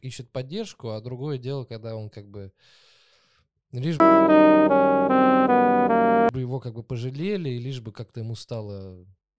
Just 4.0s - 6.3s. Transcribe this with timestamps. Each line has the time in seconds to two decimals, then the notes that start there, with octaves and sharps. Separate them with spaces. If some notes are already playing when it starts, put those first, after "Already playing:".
Already playing: F#2 D#3 G3 E4
4.28 D#4
4.69 C#4
5.09 C4
5.49 B3
5.89 A#3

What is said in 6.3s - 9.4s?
бы его как бы пожалели, и лишь бы как-то ему стало...